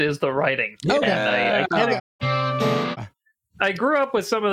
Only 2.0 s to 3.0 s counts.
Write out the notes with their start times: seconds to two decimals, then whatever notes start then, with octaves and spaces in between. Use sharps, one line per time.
2.22 C3 C4 D5
2.60 D3 F3 G#3 A3 B3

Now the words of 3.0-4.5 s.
Okay. I grew up with some of